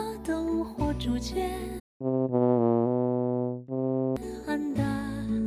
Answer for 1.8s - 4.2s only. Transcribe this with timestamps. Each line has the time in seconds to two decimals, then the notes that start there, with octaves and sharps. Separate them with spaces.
2.01 C3
2.30 B2
2.58 A#2
2.86 B2
3.70 C3